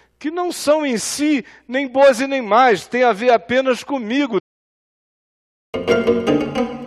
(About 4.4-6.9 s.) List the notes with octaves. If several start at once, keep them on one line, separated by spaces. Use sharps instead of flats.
F2
F#2 A#2 F3 A3 F5 A#5
F#2 A#2
D3 C4 D#4 G#4
C#4
B3 C4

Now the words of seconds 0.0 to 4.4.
que não são em si nem boas e nem mais, tem a ver apenas comigo,